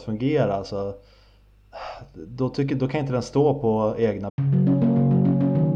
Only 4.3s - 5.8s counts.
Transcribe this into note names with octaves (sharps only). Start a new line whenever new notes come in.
C#3
F#3
C#4
A#3
C#3
F#3
C#4
C#4
D#3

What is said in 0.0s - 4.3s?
fungera. Alltså, då, tycker, då kan inte den stå på egna